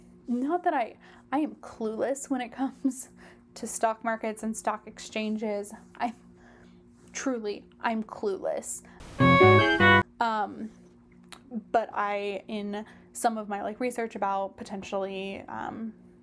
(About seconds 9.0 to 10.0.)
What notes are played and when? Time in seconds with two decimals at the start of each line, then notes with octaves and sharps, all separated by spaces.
9.20 F2 C3 C#5
9.40 G#2 D4 F#4
9.59 E4 G#4 G6
9.80 G2 F4 F#4 B4 B5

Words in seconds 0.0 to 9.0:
not that I, I am clueless when it comes to stock markets and stock exchanges. I truly, I'm clueless.